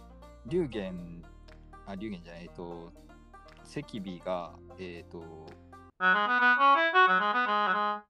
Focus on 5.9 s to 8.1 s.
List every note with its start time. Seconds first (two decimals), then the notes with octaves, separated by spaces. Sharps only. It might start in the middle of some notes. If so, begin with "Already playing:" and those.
6.01 F#3
6.14 G#3
6.27 B3
6.40 B3
6.59 C#4
6.76 E4
6.94 F#4
7.07 F#3
7.20 G#3
7.33 B3
7.47 G#3
7.67 F#3
7.74 G#3